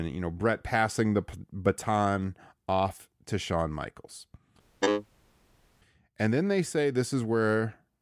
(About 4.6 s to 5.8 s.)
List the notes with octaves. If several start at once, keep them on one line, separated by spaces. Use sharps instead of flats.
G2
G#2